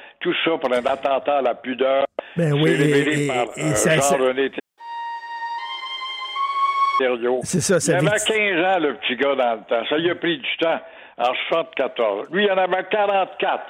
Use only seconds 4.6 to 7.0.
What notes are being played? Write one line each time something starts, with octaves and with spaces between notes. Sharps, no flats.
A#5
C6
C#6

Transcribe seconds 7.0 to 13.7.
C'est ça, Il avait vit- 15 ans, le petit gars, dans le temps. Ça lui a pris du temps. En 74. Lui, il en avait 44.